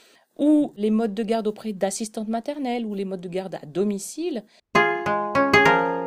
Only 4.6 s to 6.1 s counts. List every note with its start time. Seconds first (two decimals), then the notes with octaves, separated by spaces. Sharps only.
4.75 F4 G#4
5.06 G#3
5.35 C#4
5.53 G#4
5.65 F3 A#4